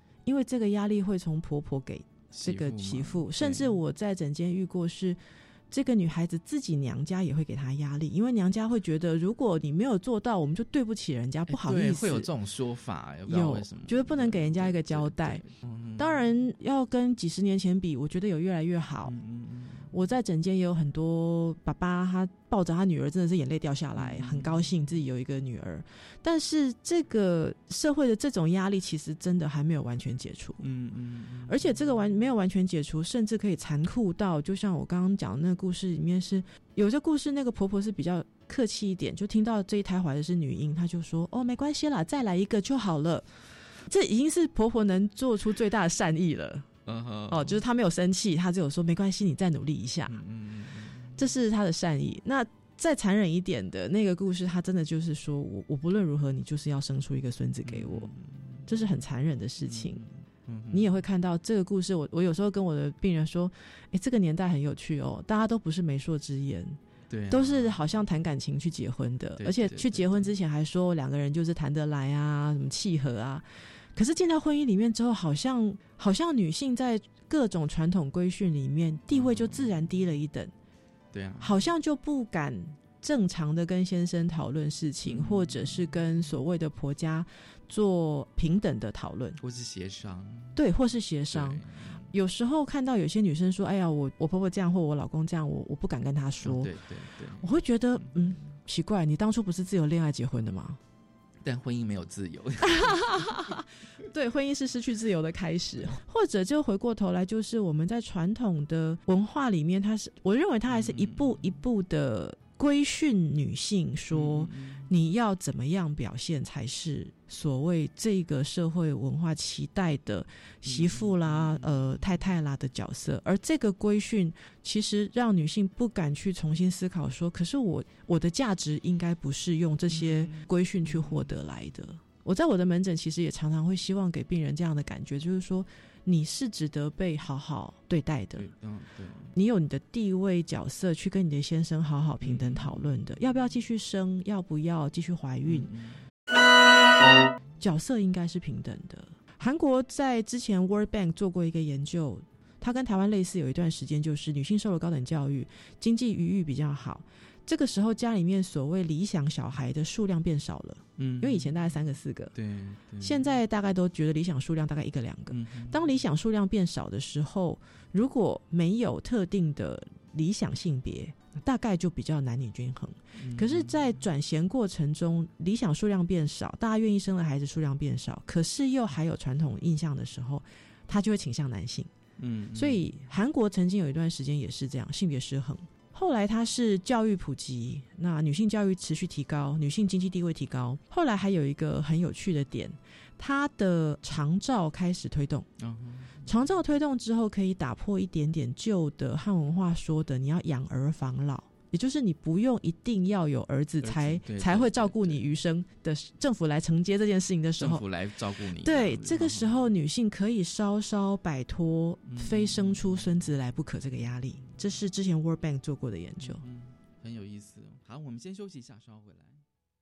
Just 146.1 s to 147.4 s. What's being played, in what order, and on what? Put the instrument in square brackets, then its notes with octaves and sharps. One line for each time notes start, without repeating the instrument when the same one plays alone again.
[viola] B3 B5 [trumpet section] B4 D#5 E5 [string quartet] F#6
[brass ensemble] C3 A#5